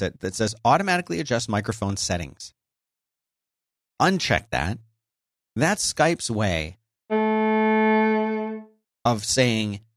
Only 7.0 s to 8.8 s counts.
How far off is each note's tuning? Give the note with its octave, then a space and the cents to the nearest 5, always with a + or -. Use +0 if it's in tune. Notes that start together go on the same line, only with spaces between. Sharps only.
A3 -20